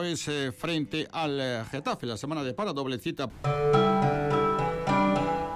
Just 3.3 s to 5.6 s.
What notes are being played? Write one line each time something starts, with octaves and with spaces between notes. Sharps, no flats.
D3
G3 E4
D3
G3 E4
E3
G3 D4
E3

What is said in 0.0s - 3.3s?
vez eh, frente al eh, Getafe. La semana de para, doble cita